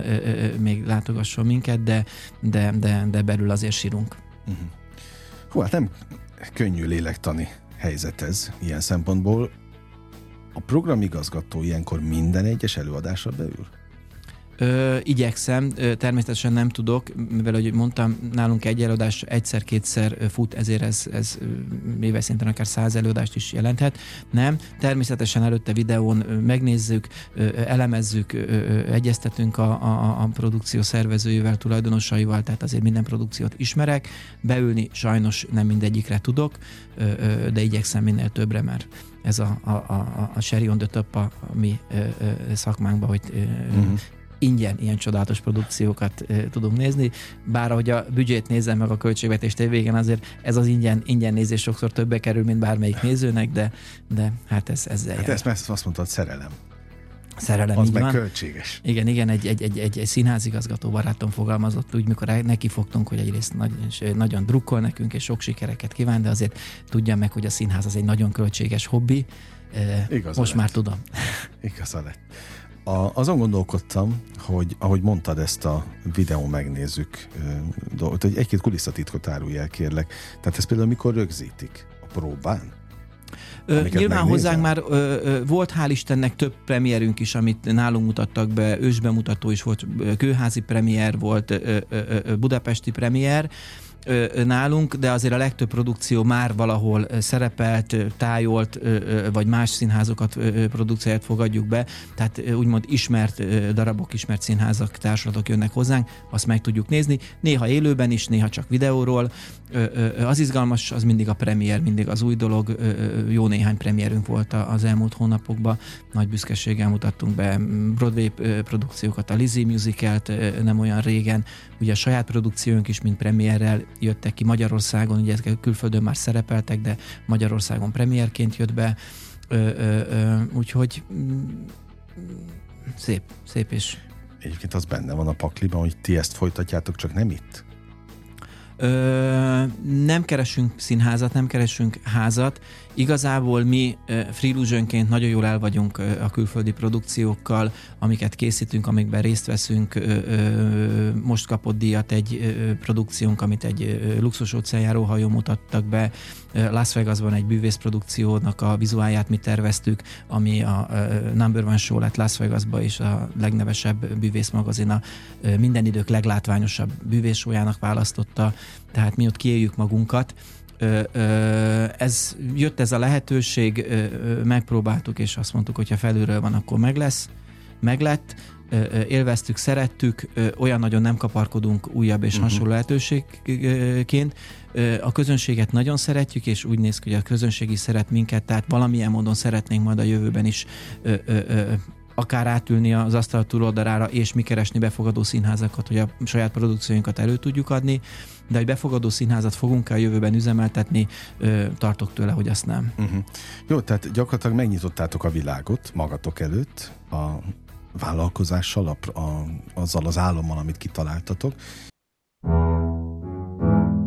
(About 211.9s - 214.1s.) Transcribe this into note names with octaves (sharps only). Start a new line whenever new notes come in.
E2
F#2
E2 G#2